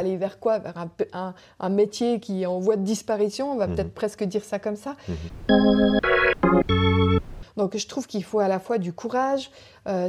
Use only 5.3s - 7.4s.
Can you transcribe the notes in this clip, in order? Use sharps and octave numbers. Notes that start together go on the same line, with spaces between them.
G#3 C4 G#6
F#4 A#4 B4 C#5 E5 G#5
F3 F#3 C#4 F4 G#4
F#2 A4 C#6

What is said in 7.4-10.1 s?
Donc je trouve qu'il faut à la fois du courage, euh,